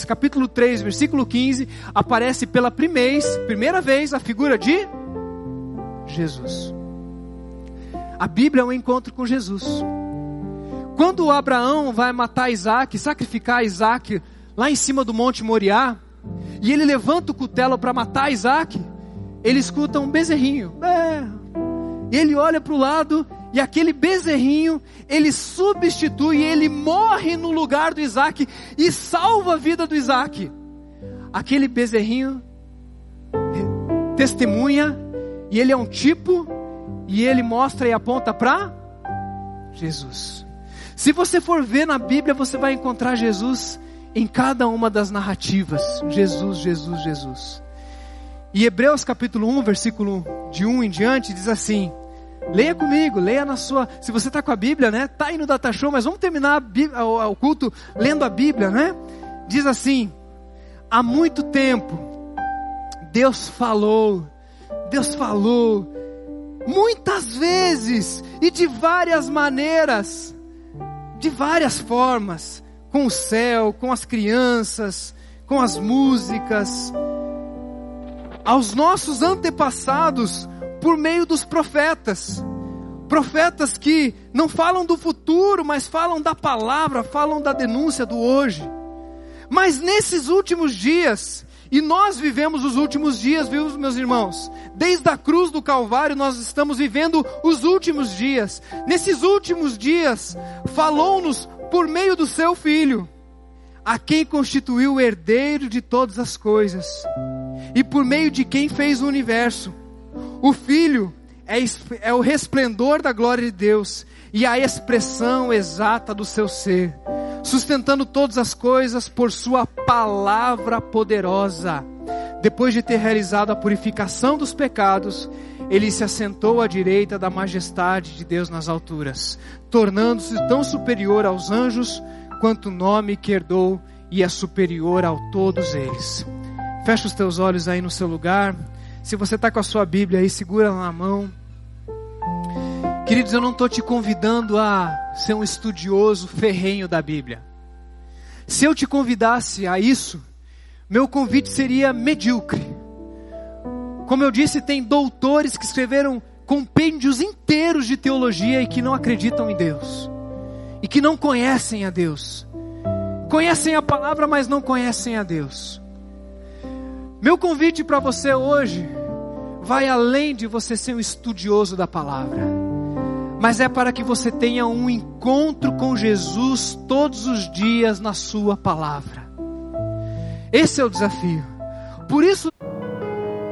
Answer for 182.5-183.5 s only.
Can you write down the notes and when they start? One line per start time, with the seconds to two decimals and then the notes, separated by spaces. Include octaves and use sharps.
182.61 A#1 G#2 D#3 C#5
182.82 B4
183.01 G#4
183.23 D#4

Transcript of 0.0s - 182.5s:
capítulo 3, versículo 15, aparece pela primeira, vez a figura de Jesus. A Bíblia é um encontro com Jesus. Quando Abraão vai matar Isaac, sacrificar Isaac lá em cima do Monte Moriá, e ele levanta o cutelo para matar Isaac, ele escuta um bezerrinho. É. Ele olha para o lado e aquele bezerrinho, ele substitui, ele morre no lugar do Isaac e salva a vida do Isaac. Aquele bezerrinho testemunha, e ele é um tipo, e ele mostra e aponta para Jesus. Se você for ver na Bíblia, você vai encontrar Jesus em cada uma das narrativas. Jesus, Jesus, Jesus. E Hebreus capítulo 1, versículo de 1 em diante, diz assim: Leia comigo, leia na sua. Se você está com a Bíblia, né? Tá aí no Data Show, mas vamos terminar Bíblia, o, o culto lendo a Bíblia, né? Diz assim: há muito tempo Deus falou, Deus falou, muitas vezes e de várias maneiras, de várias formas, com o céu, com as crianças, com as músicas, aos nossos antepassados por meio dos profetas. Profetas que não falam do futuro, mas falam da palavra, falam da denúncia do hoje. Mas nesses últimos dias, e nós vivemos os últimos dias, viu, meus irmãos? Desde a cruz do Calvário, nós estamos vivendo os últimos dias. Nesses últimos dias, falou-nos por meio do seu Filho, a quem constituiu o herdeiro de todas as coisas, e por meio de quem fez o universo. O Filho é, é o resplendor da glória de Deus e a expressão exata do seu ser, sustentando todas as coisas por sua palavra poderosa. Depois de ter realizado a purificação dos pecados, ele se assentou à direita da majestade de Deus nas alturas, tornando-se tão superior aos anjos quanto o nome que herdou e é superior a todos eles. Fecha os teus olhos aí no seu lugar. Se você está com a sua Bíblia aí, segura na mão. Queridos, eu não estou te convidando a ser um estudioso ferrenho da Bíblia. Se eu te convidasse a isso, meu convite seria medíocre. Como eu disse, tem doutores que escreveram compêndios inteiros de teologia e que não acreditam em Deus. E que não conhecem a Deus. Conhecem a palavra, mas não conhecem a Deus. Meu convite para você hoje vai além de você ser um estudioso da palavra mas é para que você tenha um encontro com Jesus todos os dias na Sua palavra. Esse é o desafio. Por isso,